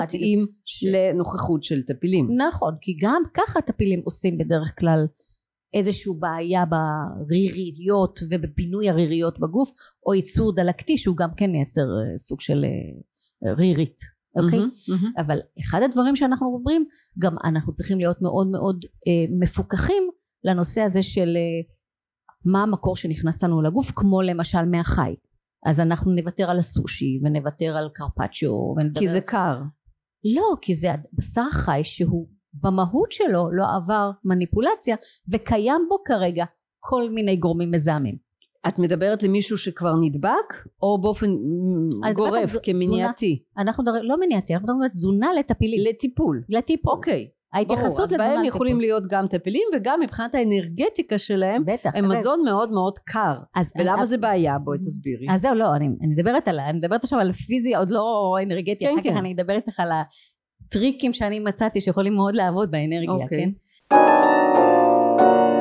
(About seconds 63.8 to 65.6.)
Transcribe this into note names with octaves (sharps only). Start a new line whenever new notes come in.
D#3 F#3 B3 D4 G#5
A5
A#5
A#2 F3 A#3 A5
D3 F#3 A#3 F#5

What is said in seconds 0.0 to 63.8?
מתאים ש- לנוכחות של טפילים. נכון כי גם ככה טפילים עושים בדרך כלל איזושהי בעיה בריריות ובפינוי הריריות בגוף או ייצור דלקתי שהוא גם כן מייצר אה, סוג של אה, רירית אוקיי מהמם, מהמם. אבל אחד הדברים שאנחנו אומרים גם אנחנו צריכים להיות מאוד מאוד אה, מפוקחים לנושא הזה של אה, מה המקור שנכנס לנו לגוף כמו למשל מהחי אז אנחנו נוותר על הסושי ונוותר על קרפצ'ו ונדבר... כי זה קר. לא כי זה בשר חי שהוא במהות שלו לא עבר מניפולציה וקיים בו כרגע כל מיני גורמים מזהמים את מדברת למישהו שכבר נדבק, או באופן על גורף, כמניעתי? אנחנו מדברים לא מניעתי אנחנו מדברים על תזונה לטפילים לטיפול. לטיפול אוקיי. ברור, ההתייחסות אז לתזונה בהם לטיפול. יכולים להיות גם טפילים וגם מבחינת האנרגטיקה שלהם בטח הם אז זה- מזון מאוד מאוד קר אז ולמה אז- זה בעיה בואי תסבירי אז זהו לא אני, אני מדברת על אני מדברת עכשיו על פיזי עוד לא אנרגטי כן, אחר כן. כך אני אדבר איתך על הטריקים שאני מצאתי שיכולים מאוד לעבוד באנרגיה אוקיי. כן